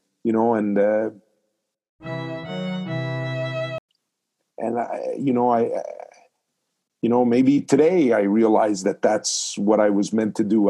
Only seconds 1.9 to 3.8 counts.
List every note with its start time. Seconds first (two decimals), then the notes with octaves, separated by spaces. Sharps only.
2.03 C3 E3 E5
2.46 D#3 F#3 F#5
2.87 C3 E3 E5